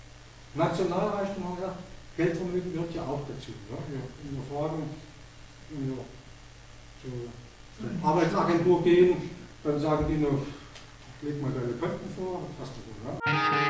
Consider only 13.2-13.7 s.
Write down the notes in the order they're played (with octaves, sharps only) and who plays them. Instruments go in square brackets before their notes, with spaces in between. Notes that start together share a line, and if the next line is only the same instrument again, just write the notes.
[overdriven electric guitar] D3 [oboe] A#4
[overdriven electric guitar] D#3 [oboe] G#4
[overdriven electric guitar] D3